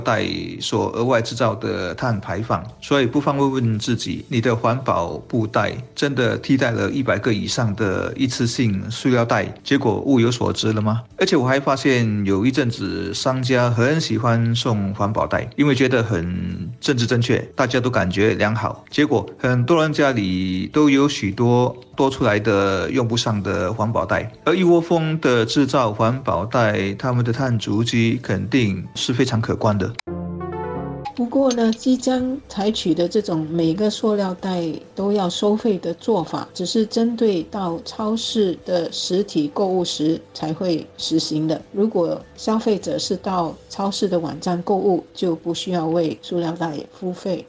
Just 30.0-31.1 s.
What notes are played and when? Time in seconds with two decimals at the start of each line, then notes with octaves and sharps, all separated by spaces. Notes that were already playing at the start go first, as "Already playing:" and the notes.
30.07 F2 D3 F3 F4
30.41 F#4
30.52 A4
30.63 B4
30.74 C#2 C#3 F3 F#4